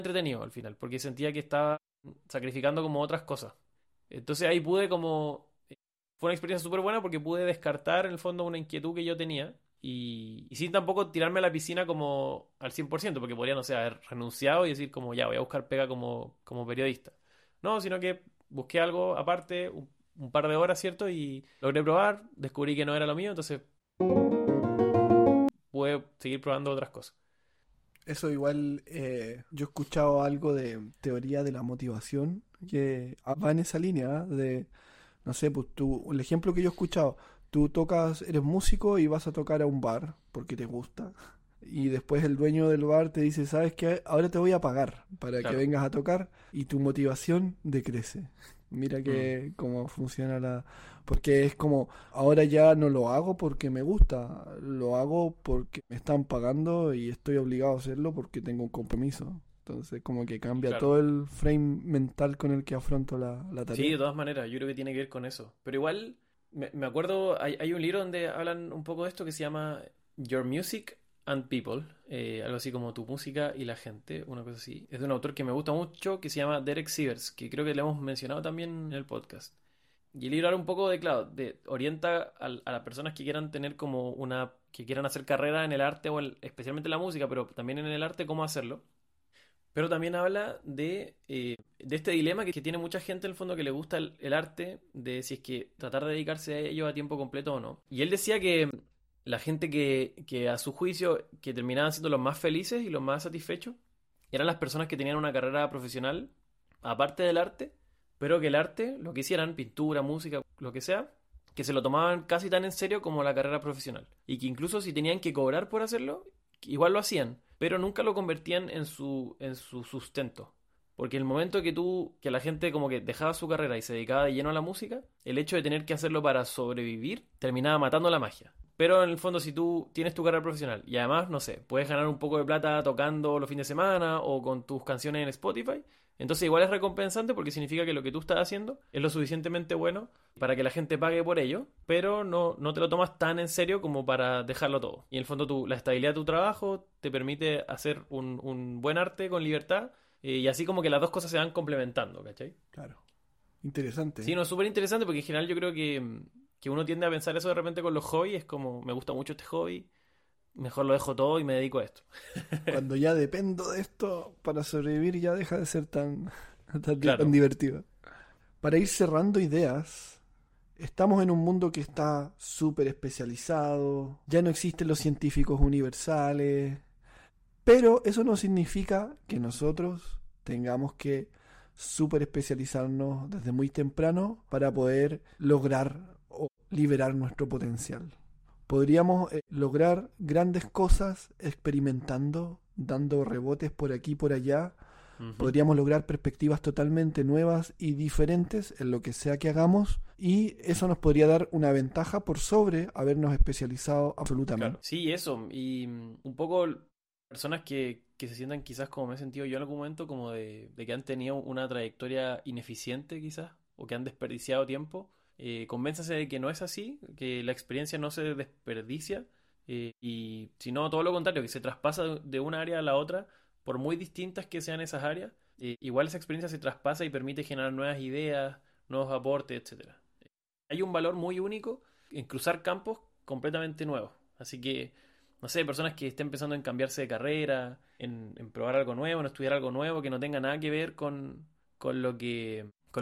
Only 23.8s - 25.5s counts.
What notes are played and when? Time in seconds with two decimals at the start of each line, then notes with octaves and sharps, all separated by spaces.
24.00 F#3 F#4
24.09 C4
24.16 A#3 C#4
24.31 A#3 D#4
24.47 C#3 D#4
24.63 A#2 F4
24.79 A#3 F#4
24.94 A#2 F4
25.10 A#3 F4
25.26 C#4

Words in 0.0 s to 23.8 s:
entretenido al final, porque sentía que estaba sacrificando como otras cosas. Entonces ahí pude como... Fue una experiencia súper buena porque pude descartar en el fondo una inquietud que yo tenía y, sin tampoco tirarme a la piscina como al 100%, porque podría, no sé, haber renunciado y decir como ya voy a buscar pega como, como periodista. No, sino que busqué algo aparte, un, par de horas, ¿cierto? Y logré probar, descubrí que no era lo mío, entonces